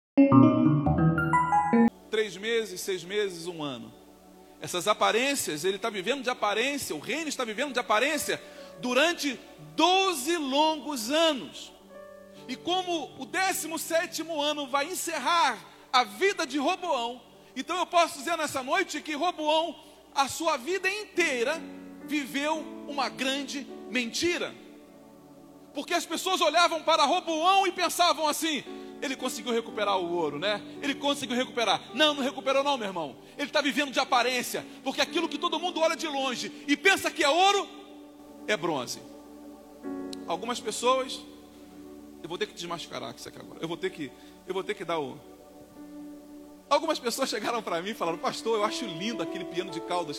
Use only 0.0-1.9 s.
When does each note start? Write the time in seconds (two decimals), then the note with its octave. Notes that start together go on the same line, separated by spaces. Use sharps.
0.18 C#4
0.32 B2
0.43 D#4
0.66 D3
0.86 D#2
0.98 E3
1.18 F6
1.33 B5
1.52 G#5
1.73 A#3